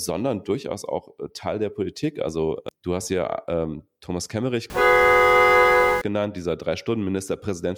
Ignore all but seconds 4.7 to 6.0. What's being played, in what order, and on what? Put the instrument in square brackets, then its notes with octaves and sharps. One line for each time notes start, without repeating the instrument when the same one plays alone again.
[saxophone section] F#3 G#4 B4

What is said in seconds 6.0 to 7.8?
genannt, dieser Drei-Stunden-Ministerpräsident